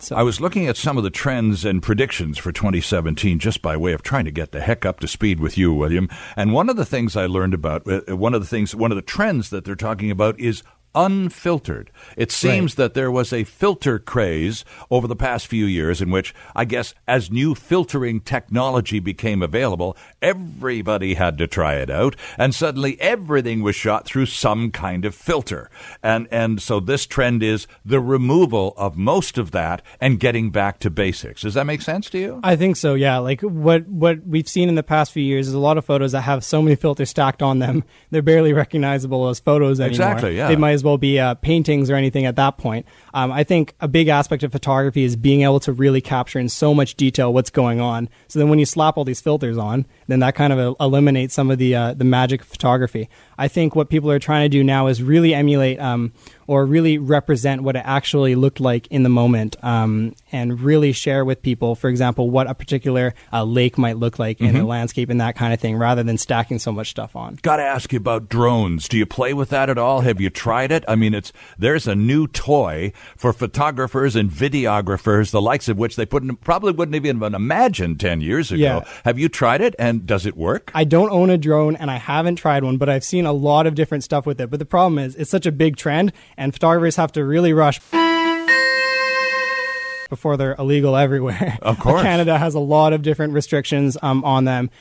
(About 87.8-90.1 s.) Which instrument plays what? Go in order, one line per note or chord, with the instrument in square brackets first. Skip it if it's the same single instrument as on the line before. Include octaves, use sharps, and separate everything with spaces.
[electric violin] E4 B5
[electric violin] C5 [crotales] A#6